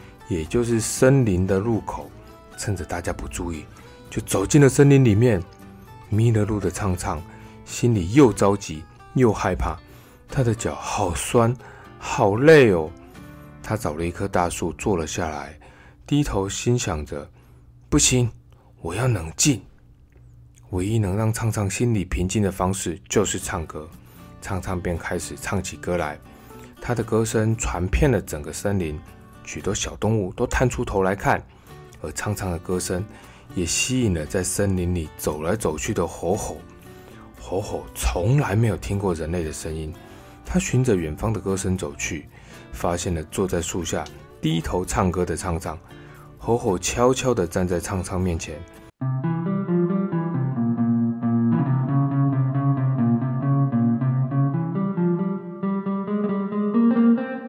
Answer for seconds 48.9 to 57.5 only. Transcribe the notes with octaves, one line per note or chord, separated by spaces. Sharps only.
C3
E3
G3
F3
G3
E3
C3
A#2
A#2
A#2
E3
C#3
C3
C#3
C#3
C3
C#3
C3
A#2
C3
C#3
A#2
C3
C#3
E3
G3
F3
G3
G3
G3
G#3
G#3
G3
G#3
A#3
C4
A#3
C4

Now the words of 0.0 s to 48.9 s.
也就是森林的入口，趁着大家不注意，就走进了森林里面。迷了路的畅畅心里又着急又害怕，他的脚好酸。好累哦，他找了一棵大树坐了下来，低头心想着：不行，我要冷静。唯一能让畅畅心里平静的方式就是唱歌。唱唱便开始唱起歌来，他的歌声传遍了整个森林，许多小动物都探出头来看，而唱唱的歌声也吸引了在森林里走来走去的吼吼。吼吼从来没有听过人类的声音。他循着远方的歌声走去，发现了坐在树下低头唱歌的唱唱。吼吼悄悄地站在唱唱面前，